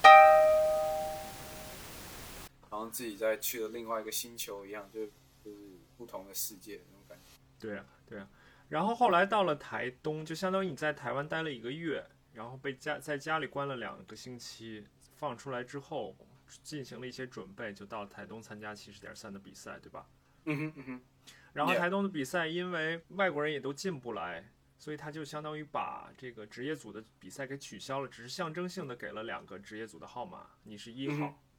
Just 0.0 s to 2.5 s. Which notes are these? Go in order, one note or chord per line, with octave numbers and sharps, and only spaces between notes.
D#5 G5 D#6 E6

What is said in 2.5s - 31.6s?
好像自己在去了另外一个星球一样，就就是不同的世界那种感觉。对啊，对啊。然后后来到了台东，就相当于你在台湾待了一个月，然后被家在家里关了两个星期，放出来之后进行了一些准备，就到台东参加七十点三的比赛，对吧？嗯哼嗯哼，然后台东的比赛，因为外国人也都进不来，所以他就相当于把这个职业组的比赛给取消了，只是象征性的给了两个职业组的号码，你是一号，